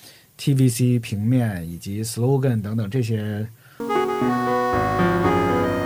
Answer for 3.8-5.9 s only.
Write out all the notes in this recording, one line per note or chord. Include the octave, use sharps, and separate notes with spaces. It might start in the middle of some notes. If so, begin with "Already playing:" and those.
Already playing: A#3 C#4
G#4
F#4
G#4
B2
F#4
B3
G#1
F3
F#2 G#4
B3
D#5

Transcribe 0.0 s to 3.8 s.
TVC 平面以及 slogan 等等这些